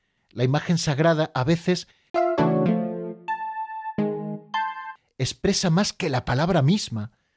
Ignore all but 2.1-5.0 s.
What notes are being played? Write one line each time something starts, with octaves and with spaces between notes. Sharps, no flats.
F4 E5 F5
C#3 E3 A3 D4 F#4 C#5
F3 A3
A5
D#3 G#3
A5 C6 G6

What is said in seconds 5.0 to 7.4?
expresa más que la palabra misma,